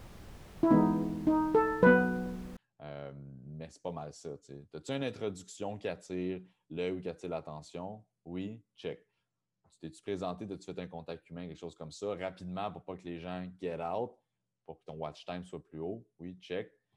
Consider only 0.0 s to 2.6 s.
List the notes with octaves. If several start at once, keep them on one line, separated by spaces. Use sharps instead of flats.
E4
E3 G#3 B3 D#4
D#4
A4
F#3 B3 B4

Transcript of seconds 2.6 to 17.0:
Euh, mais c'est pas mal ça. As-tu une introduction qui attire l'œil ou qui attire l'attention? Oui, check. Tu t'es-tu présenté, as-tu fait un contact humain, quelque chose comme ça, rapidement pour pas que les gens get out, pour que ton watch time soit plus haut? Oui, check.